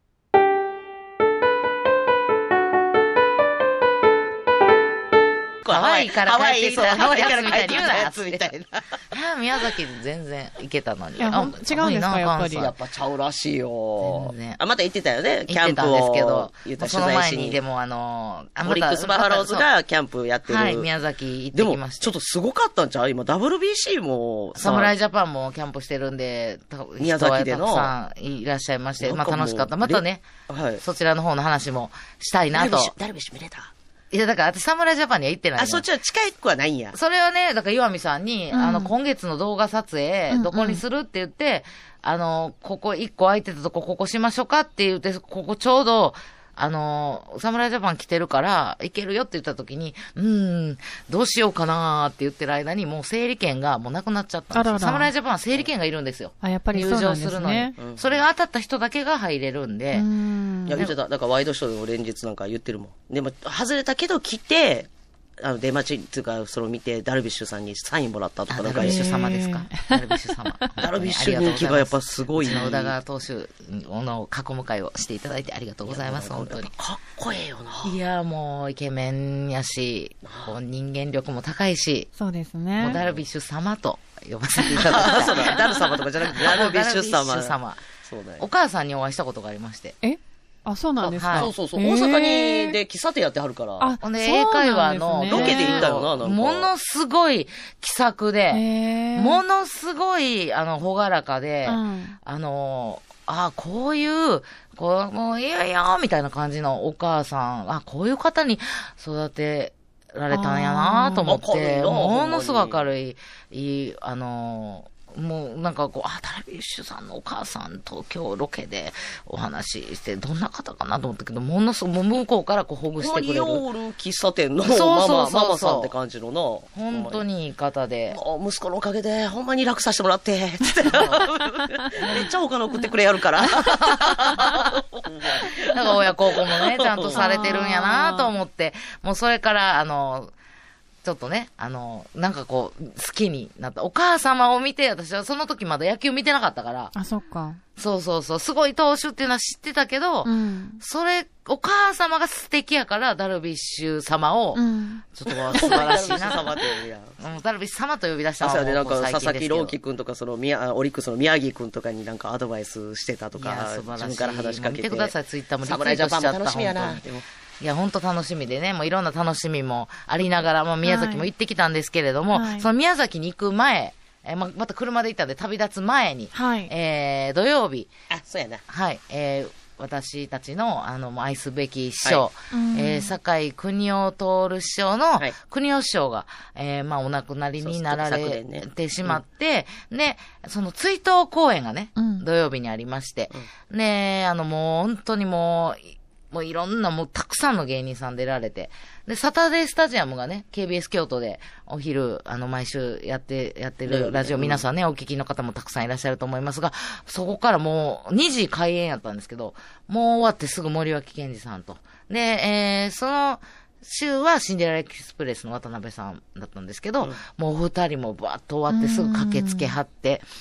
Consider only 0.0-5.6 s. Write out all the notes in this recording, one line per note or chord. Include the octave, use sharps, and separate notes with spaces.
G4
A4
B4
B4
C5
B4
A4
F#4
F#4
A4
B4
D5
C5
B4
A4
B4
G4
A4
A4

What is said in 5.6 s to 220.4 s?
ハワイから帰ってきたハワイそうハワイやつみたやつみたいな。あ宮崎全然行けたのに。違うんですかやっぱりやっぱちゃうらしいよ全然。あ、また行ってたよね、キ行ってたんャンプを。ですけど、その。前にでもあの、あオリックスバファローズがキャンプやってる。はい、宮崎行っでも、てきました。ちょっとすごかったんちゃう？今、WBC もさ、侍ジャパンもキャンプしてるんで、た宮崎でのたくさんいらっしゃいまして、まあ楽しかった。またね、はい。そちらの方の話もしたいなと。ダルビッシュ見れた？いや、だから私侍ジャパンには行ってないのあ、そっちは近くはないんや。それはね、だから岩見さんに、うんあの、今月の動画撮影うんう、んどこにするって言って、あの、ここ一個空いてたとこ、ここしましょうかって言って、ここちょうど、あの、侍ジャパン来てるから、行けるよって言った時に、うーん、どうしようかなーって言ってる間に、もう整理券がもうなくなっちゃったんですよ。侍ジャパンは整理券がいるんですよ。あ、やっぱりそうなんですね。うんそれが当たった人だけが入れるんで、うんいや、見てた。だからワイドショーでも連日なんか言ってるもん。でも、外れたけど来て、あの、出待ちっていうか、それを見て、ダルビッシュさんにサインもらったとか、なんかダルビッシュ様ですか？ダルビッシュ様。ダルビッシュ人気がやっぱすごい。宇田川投手の囲む会をしていただいてありがとうございます、本当に。かっこええよな。いや、もう、イケメンやし、こう人間力も高いし、そうですもんね、もう。ダルビッシュ様と呼ばせていただきたい。そうだ、ダル様とかじゃなくて、ダルビッシュダルビッシ様。お。母さんにお会いしたことがありまして。え？あ、そうなんですか。はい。そうそうそう。大阪に、で、喫茶店やってはるから。あほんで、英会話のそうなんですね。ロケで行ったよななんか。ものすごい気さくで、ものすごい、あの、ほがらかで、うん。あの、あこういう、こう、もういいみたいな感じのお母さん、あこういう方に育てられたんやなと思って、ものすごい明るい、いい、あの、もうなんかこう、あ、ダルビッシュさんのお母さんと今日ロケでお話しして、どんな方かなと思ったけど、ものすごい、もう向こうからこうほぐしてくれる。ヨール喫茶店のそうそうママ、そうそうママさんって感じのな。本当にいい方で。息子のおかげで、ほんまに楽させてもらって、つって。めっちゃお金送ってくれやるから。なんか親孝行もね、ちゃんとされてるんやなと思って、もうそれから、あの、ちょっとね、あの、なんかこう、好きになった。お母様を見て、私はその時まだ野球見てなかったから、あ、そっか。そうそうそう、すごい投手っていうのは知ってたけど、うん。それ、お母様が素敵やから、ダルビッシュ様を、うん。ちょっと素晴らしいダルビッシュ様な。って言うやんうんダルビッシュ様と呼び出したそうやで、なんか、佐々木朗希君とか、その、オリックスの宮城君とかになんかアドバイスしてたとか、自分から話しかけて。見てくださいツイッターもリツイート侍ジャパンもしちゃった楽しみやな。いや、本当楽しみでね、もういろんな楽しみもありながら、まあ宮崎も行ってきたんですけれども、はい。その宮崎に行く前、えーま、また車で行ったんで旅立つ前に、はい。えー、土曜日、あ、そうやな。はい、えー、私たちの、あの、愛すべき師匠、うん。えー、酒井国夫徹師匠の、はい。国夫師匠が、えー、まあ、お亡くなりになられてしまって、で、その追悼公演がね、うん。土曜日にありまして、で、あの、もう本当にもう、いもういろんな、もうたくさんの芸人さん出られて、で、サタデースタジアムがね、KBS 京都でお昼、あの、毎週やって、やってるラジオ、皆さんね、お聞きの方もたくさんいらっしゃると思いますが、そこからもう2時開演やったんですけど、もう終わってすぐ森脇健児さんと。で、えー、その、週はシンデレラエクスプレスの渡辺さんだったんですけど、もうお二人もバーッと終わってすぐ駆けつけはって、